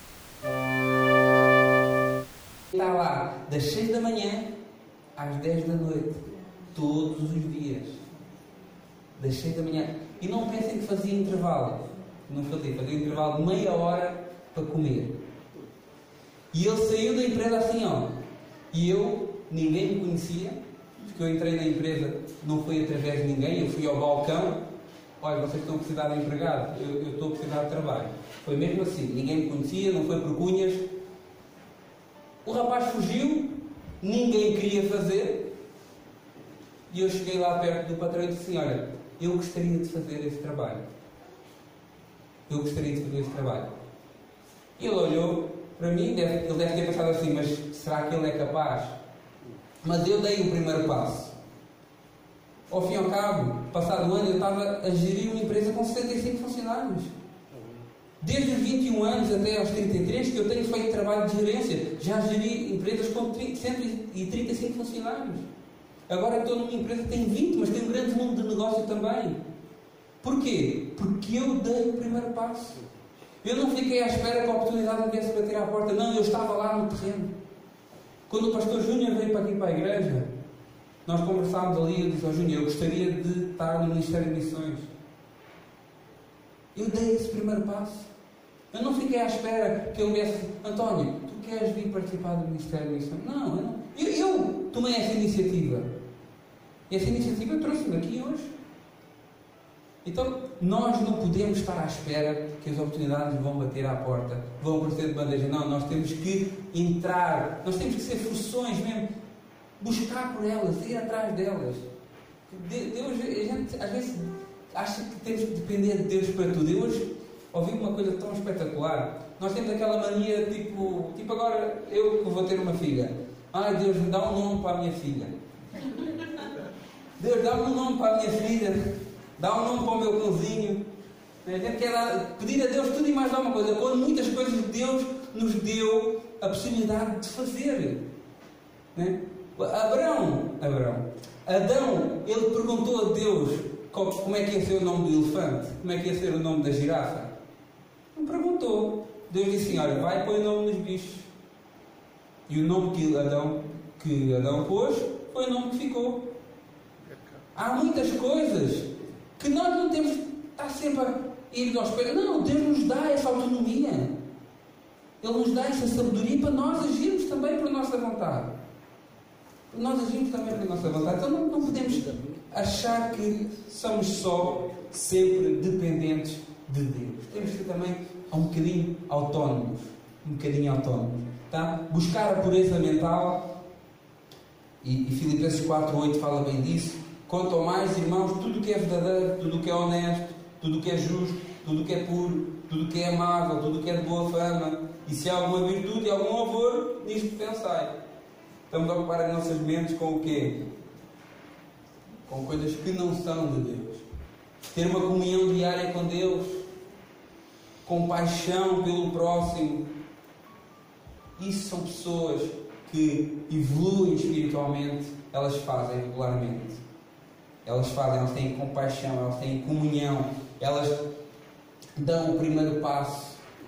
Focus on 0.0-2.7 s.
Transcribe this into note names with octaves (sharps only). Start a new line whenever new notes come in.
C3 D5